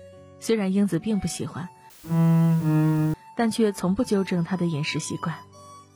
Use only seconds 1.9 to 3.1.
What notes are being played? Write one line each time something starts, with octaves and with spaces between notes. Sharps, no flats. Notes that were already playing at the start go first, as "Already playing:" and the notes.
E3
D#3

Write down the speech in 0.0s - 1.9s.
虽然英子并不喜欢，